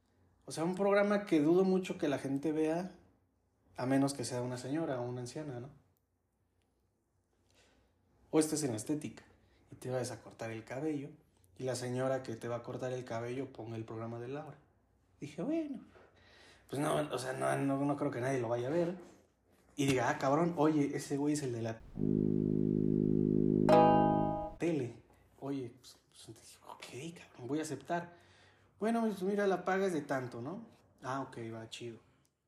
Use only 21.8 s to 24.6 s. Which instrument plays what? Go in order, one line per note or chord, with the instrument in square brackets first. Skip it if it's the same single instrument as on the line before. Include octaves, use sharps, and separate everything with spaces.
[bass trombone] G#1
[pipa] E3 D#4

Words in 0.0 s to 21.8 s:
o sea, un programa que dudo mucho que la gente vea, a menos que sea una señora o una anciana, ¿no? O estés en estética y te vas a cortar el cabello y la señora que te va a cortar el cabello ponga el programa de Laura. Dije, bueno, pues no, o sea, no, no, creo que nadie lo vaya a ver. Y diga, ah, cabrón, oye, ese güey es el de la